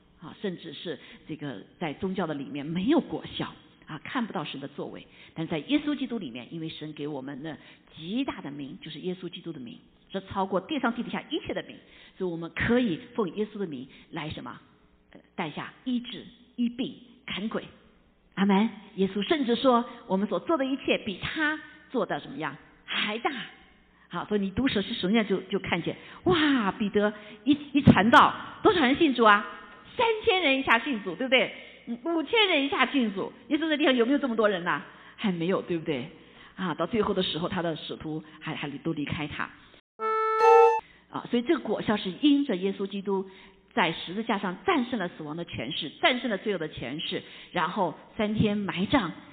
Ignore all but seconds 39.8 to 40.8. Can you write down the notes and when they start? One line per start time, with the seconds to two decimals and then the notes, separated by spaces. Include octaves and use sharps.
40.01 A4
40.40 A#4 G5 A5